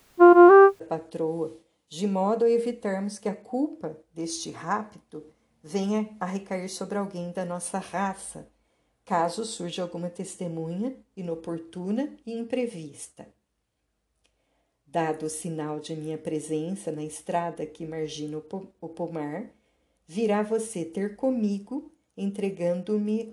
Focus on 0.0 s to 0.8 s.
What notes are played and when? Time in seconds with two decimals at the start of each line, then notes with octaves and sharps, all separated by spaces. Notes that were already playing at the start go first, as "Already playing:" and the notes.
0.20 F4
0.35 F4
0.50 G4